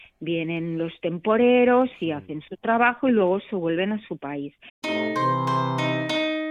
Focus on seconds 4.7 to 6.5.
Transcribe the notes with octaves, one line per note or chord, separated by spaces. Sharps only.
A2 C3 D#4
C3 E3 C5
C5
D#4
D#4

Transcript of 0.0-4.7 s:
vienen los temporeros y mm. hacen su trabajo y luego se vuelven a su país.